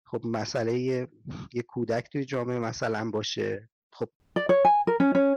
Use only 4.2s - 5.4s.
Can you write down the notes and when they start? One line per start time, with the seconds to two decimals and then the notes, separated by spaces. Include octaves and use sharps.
4.36 D5
4.49 C#5
4.65 G#5
4.87 A#4
5.00 C#4
5.15 C#4